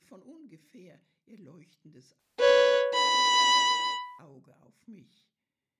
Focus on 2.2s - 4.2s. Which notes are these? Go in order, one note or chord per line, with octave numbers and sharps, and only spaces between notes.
B4 C#5
B5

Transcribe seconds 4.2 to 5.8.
Auge auf mich.